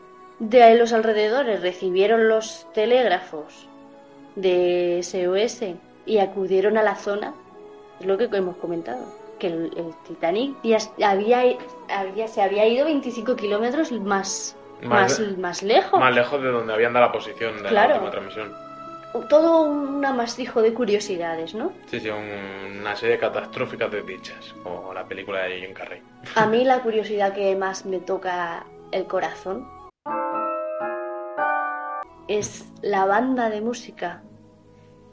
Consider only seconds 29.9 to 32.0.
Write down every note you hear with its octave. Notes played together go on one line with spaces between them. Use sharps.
D4 E4 C5
D#5 E6
F4 G#5
D4 D5 F#5 G5